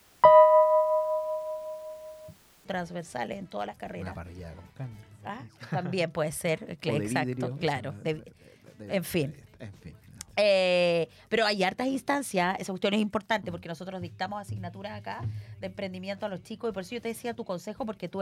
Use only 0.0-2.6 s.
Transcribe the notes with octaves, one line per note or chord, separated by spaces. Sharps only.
D#5 B5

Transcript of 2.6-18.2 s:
transversales en todas las Una carreras. parrilla con carne. Ah, también puede ser, O de exacto, vidrio, claro. o sea, de- de- de- en fin. En fin. Eh, pero hay hartas instancias, esa cuestión es importante porque nosotros dictamos asignaturas acá de emprendimiento a los chicos y por eso yo te decía tu consejo porque tú